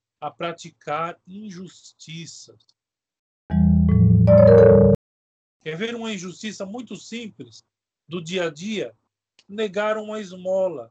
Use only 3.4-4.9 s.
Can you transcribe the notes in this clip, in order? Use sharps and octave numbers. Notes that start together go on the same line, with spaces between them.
E2 E3 G3
A2 F3
A2 G3 D5
C#5
A#4
A4 C#5
D2 D3 G3